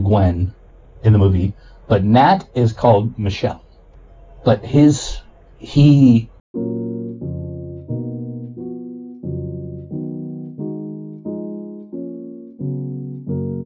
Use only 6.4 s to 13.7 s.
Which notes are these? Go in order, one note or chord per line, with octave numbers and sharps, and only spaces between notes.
A#2 F#3 A#3 C#4 F4
F2 C#3 F3
B2 A#3 D#4
F3 B3 F#4
F2 C#3 F#3
D#3 F#3 B3
D#3 G#3 D#4 F#4
F3 G#3 D#4
F3 A#3 C#4
C#3 F#3 B3
F#2 C#3 F#3 A#3